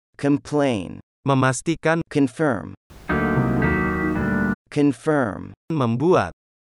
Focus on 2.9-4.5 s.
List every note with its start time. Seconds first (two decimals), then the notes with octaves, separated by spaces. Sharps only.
3.09 D2 D3 F#3 A#3 D#4 G4
3.36 C2 C3
3.56 D3
3.62 D#2 D#3 F#3 A#3 D#4 G4
4.03 D#3
4.15 D2 A#2 D3 G3 D4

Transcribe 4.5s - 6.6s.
confirm, membuat,